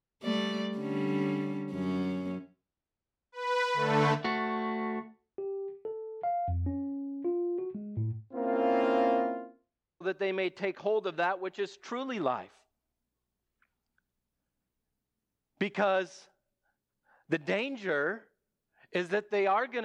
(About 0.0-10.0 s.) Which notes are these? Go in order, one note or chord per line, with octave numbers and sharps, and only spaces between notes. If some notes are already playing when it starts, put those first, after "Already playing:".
G3 A3 D5
D3 G3 C#4
F#2 C#4
B4
D3 A3 A4
A3 F#4
G4
A4
F5
F2
C#4
F4
F#4
G#3
A2
A#3 C4 C#4 E4 F4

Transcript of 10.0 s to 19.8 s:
that they may take hold of that which is truly life. Because the danger is that they are going